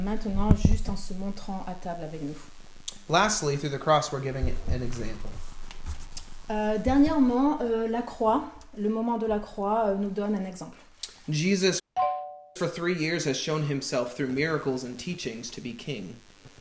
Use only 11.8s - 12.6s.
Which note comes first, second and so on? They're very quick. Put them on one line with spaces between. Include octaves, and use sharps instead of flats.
F#5 C6 D5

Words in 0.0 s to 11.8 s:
maintenant juste en se montrant à table avec nous. Lastly, through the cross, we're giving an example. Euh, dernièrement, euh, la croix, le moment de la croix euh, nous donne un exemple. Jesus,